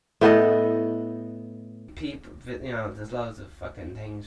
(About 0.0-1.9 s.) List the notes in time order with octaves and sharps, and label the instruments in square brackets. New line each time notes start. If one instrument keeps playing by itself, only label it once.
[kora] A2 B3 A4 D#5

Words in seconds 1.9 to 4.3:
people, you know, there's loads of fucking things